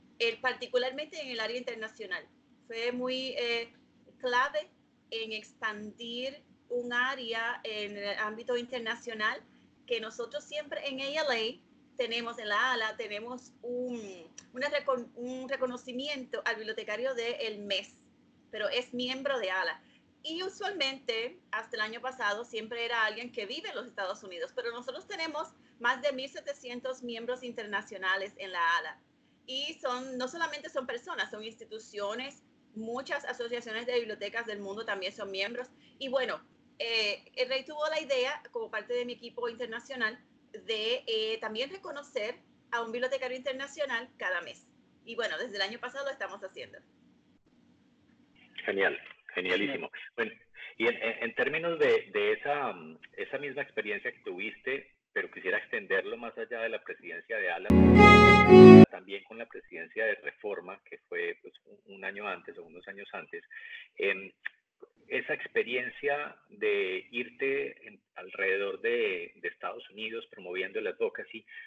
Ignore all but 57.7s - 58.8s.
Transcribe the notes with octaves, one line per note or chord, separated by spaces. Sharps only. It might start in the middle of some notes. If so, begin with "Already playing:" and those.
Already playing: E2 B2 F#3 A3 C#4
G#4
A2 E3 A3 C#4 F#4